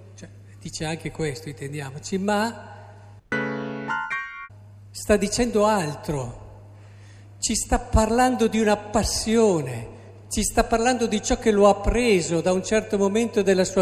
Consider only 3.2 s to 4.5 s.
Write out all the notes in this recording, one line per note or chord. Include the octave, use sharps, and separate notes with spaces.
C#3 A3 B4 F#6 B6
A5 A#5 C6 F6 F#6
C#6 G6 A#6 C7 D7